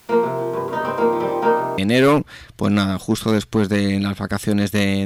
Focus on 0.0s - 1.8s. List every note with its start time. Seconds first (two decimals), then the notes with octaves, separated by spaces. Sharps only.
0.09 F3 A#3
0.23 C3
0.38 F3
0.53 G2
0.68 G2 D#4
0.82 G2 C4
0.98 F3 A#3
1.13 F3
1.20 G3 C4
1.28 F3
1.42 G3 A#3 D#4
1.57 C3